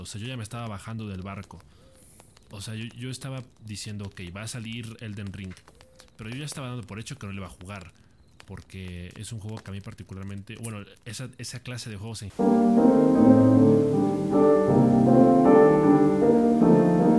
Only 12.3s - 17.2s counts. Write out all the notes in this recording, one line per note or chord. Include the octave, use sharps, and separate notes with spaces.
G3 A#3 D4
D#3 A3 C4 D#4 A#4
A2 A3 C4 D#4
D3 A3 D4
D#3 G3 D4
G3 D4 A4 D5
C3 G3 A#3 D#4
D#3 A3 C4 F4 C5
D#3 G3 D4 A4 D5
D3 G3 D4
A#3 D#4 A#4
D3 F3 A3 D#4 A4
G3 A#3 D#4